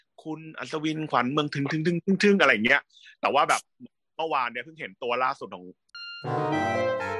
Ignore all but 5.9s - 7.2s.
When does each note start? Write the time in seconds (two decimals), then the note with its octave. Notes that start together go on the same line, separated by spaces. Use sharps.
5.95 F6
6.24 B2 D3 D#3
6.38 D#4
6.52 G2 A#2 E5 G5
6.75 C5
7.00 G2 A4 A#4 G#5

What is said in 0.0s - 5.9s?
คุณอัศวินขวัญเมืองถึงถึงถึงถึงถึงอะไรเงี้ยแต่ว่าแบบเมื่อวานเนี่ยเพิ่งเห็นตัวล่าสุดของ